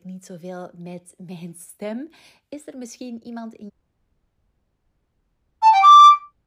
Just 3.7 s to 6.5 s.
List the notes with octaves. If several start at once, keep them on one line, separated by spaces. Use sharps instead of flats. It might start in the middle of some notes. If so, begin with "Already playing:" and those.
A5
G5
D6